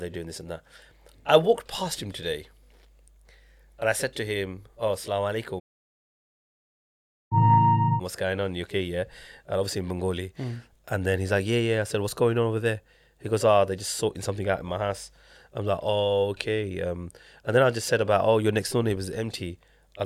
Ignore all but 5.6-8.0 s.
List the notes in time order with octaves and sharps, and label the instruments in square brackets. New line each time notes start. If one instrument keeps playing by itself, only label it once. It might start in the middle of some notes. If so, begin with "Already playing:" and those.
[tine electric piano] A2 C#3 E3 [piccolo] A#5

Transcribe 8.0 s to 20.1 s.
What's going on? You okay? Yeah." And obviously in Bengali. And then he's like, "Yeah, yeah." I said, "What's going on over there?" He goes, "Oh, they're just sorting something out in my house." I'm like, "Oh, okay." Um, and then I just said about, "Oh, your next door neighbor's empty. Are